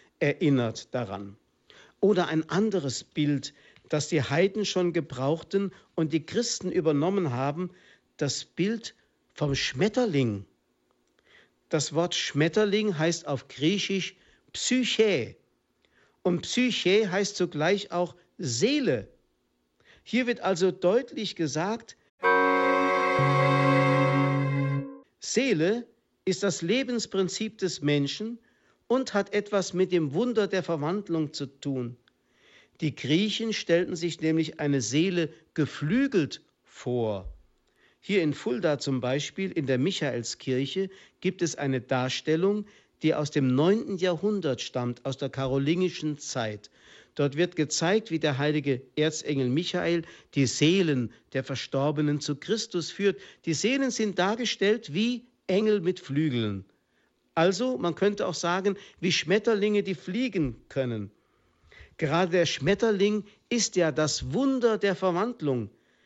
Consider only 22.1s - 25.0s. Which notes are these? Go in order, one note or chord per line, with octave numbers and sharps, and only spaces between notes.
F#3 C#4 A#4 C5 B5 G6
C#3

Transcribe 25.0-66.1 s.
Seele ist das Lebensprinzip des Menschen und hat etwas mit dem Wunder der Verwandlung zu tun. Die Griechen stellten sich nämlich eine Seele geflügelt vor. Hier in Fulda zum Beispiel in der Michaelskirche gibt es eine Darstellung, die aus dem 9. Jahrhundert stammt, aus der karolingischen Zeit. Dort wird gezeigt, wie der heilige Erzengel Michael die Seelen der Verstorbenen zu Christus führt. Die Seelen sind dargestellt wie Engel mit Flügeln. Also, man könnte auch sagen, wie Schmetterlinge, die fliegen können. Gerade der Schmetterling ist ja das Wunder der Verwandlung.